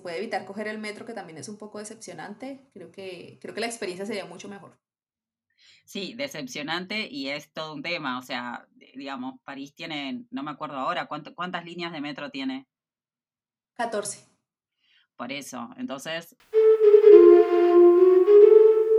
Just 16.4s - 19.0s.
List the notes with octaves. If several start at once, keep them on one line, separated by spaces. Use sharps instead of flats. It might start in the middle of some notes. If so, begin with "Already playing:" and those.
A4
G#4
A4
G#4
F4
F#4
G#4
A4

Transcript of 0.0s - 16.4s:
puede evitar coger el metro, que también es un poco decepcionante, creo que, creo que la experiencia sería mucho mejor. Sí, decepcionante y es todo un tema. O sea, digamos, París tiene, no me acuerdo ahora, ¿cuántas líneas de metro tiene? 14. Por eso, entonces,